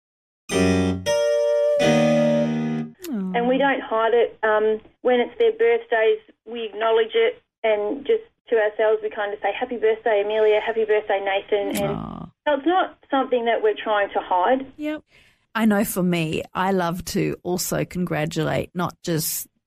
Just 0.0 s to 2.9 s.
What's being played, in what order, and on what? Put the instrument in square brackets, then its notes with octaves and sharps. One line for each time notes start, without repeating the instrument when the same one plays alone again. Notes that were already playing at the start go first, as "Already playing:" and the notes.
[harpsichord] F#2 G3 D#6
[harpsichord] A#4 [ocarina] D5
[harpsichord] D#2 D#3 B3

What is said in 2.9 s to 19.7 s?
And we don't hide it. Um, Um, when it's their birthdays, we acknowledge it, and just to ourselves, we kind of say, Happy birthday, Amelia, happy birthday, Nathan. And Aw. so it's not something that we're trying to hide. Yep. I know for me, I love to also congratulate not just